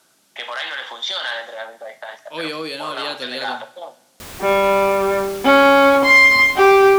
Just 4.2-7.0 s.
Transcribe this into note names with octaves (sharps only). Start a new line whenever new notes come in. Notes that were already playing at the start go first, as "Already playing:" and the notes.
G3
C#4
C6
G4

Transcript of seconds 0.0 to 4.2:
que por ahí no les funciona el entrenamiento a distancia. Obvio, obvio, no, olvídate, olvídate.